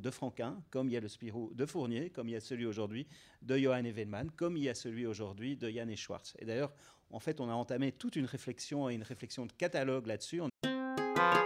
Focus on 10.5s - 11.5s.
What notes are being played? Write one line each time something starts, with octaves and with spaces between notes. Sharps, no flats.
C4
G#4
F3 B4
G#4 C#5